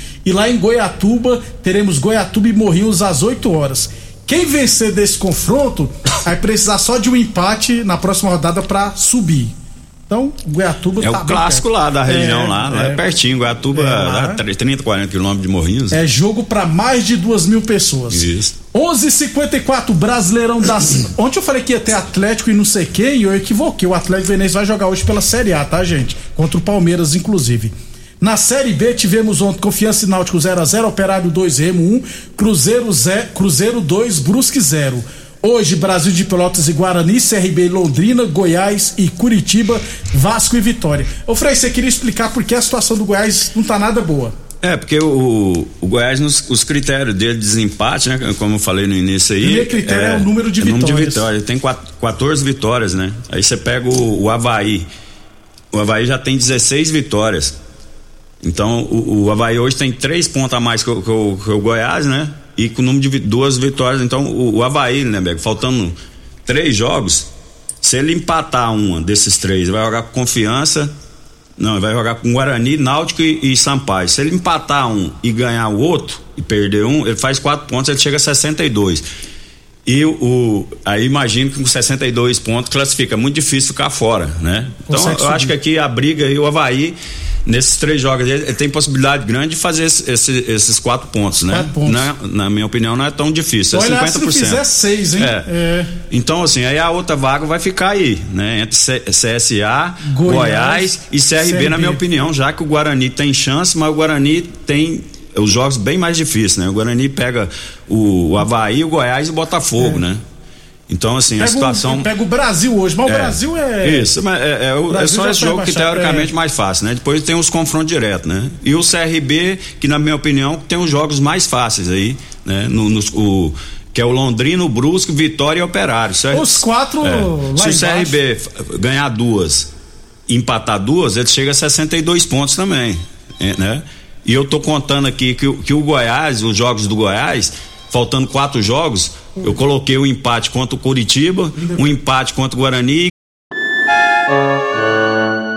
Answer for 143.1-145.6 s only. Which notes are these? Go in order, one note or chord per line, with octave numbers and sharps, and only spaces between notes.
A6
F5 G#5
C#3 C#5 D5
A2 A3 F#6